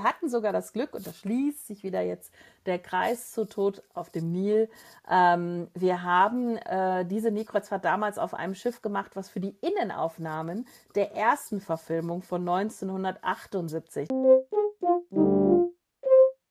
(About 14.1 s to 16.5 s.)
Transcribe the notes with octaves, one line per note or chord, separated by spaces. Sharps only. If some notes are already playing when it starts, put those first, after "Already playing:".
Already playing: C4
C5
G#4
F4
D2 D3 G3 D#4
F4
C5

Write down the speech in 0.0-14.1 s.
hatten sogar das Glück, und da schließt sich wieder jetzt der Kreis zu Tod auf dem Nil. Ähm, wir haben äh, diese Nilkreuzfahrt damals auf einem Schiff gemacht, was für die Innenaufnahmen der ersten Verfilmung von 1978,